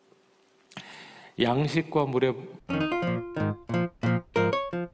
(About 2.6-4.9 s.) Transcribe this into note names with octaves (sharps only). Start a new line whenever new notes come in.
F2 D#3 C#4
D#4
F4
A#2 F3
G#2 D#3
A#2 F3
A#2 F3
G#2 F3 A#4
C#5
F3